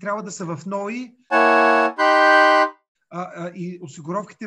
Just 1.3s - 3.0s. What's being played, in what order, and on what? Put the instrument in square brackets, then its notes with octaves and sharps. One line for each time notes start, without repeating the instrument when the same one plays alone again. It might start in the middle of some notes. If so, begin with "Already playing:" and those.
[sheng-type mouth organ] A#3 E4 C#5 F#5 G#5 A5
D#4 G4 B5 C6 F#6 G6